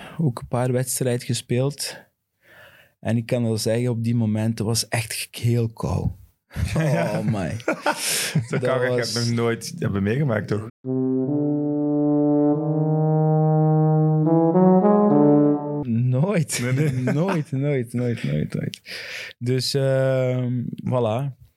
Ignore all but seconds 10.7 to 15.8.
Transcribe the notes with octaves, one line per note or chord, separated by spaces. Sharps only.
C3
D3
D#3
E3
F#3
G#3
D3